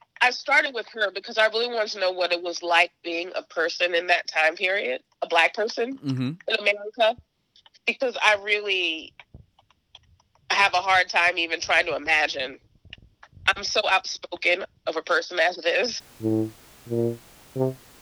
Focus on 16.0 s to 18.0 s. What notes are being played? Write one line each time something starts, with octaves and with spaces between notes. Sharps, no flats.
A2
A#2
C3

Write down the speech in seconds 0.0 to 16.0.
I started with her because I really wanted to know what it was like being a person in that time period, a black person Mm-hmm. in America, because I really have a hard time even trying to imagine. I'm so outspoken of a person as it is.